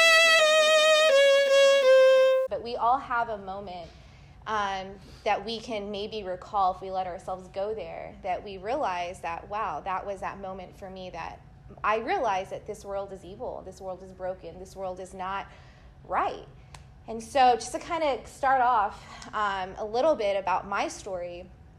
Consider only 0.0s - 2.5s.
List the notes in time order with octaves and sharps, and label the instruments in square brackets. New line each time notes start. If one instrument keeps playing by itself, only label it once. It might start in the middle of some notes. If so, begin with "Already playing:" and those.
Already playing: [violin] E5
D#5
C#5
C#5
C5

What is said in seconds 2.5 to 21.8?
But we all have a moment um, that we can maybe recall if we let ourselves go there, that we realize that, wow, that was that moment for me that I realized that this world is evil, this world is broken, this world is not right. And so, just to kind of start off um, a little bit about my story,